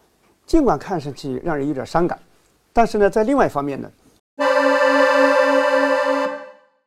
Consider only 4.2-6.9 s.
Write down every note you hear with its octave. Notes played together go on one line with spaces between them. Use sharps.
C#4 C5 D5 A5 B5